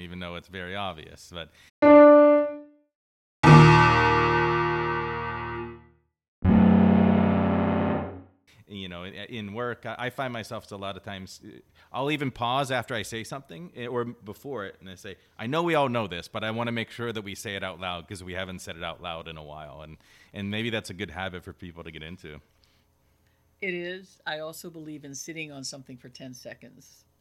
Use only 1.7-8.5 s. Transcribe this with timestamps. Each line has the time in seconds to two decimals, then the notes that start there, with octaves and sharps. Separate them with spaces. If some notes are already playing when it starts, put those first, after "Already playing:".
1.82 D4
3.43 D#2 A#2
6.44 F#2 A3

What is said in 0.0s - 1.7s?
even though it's very obvious. But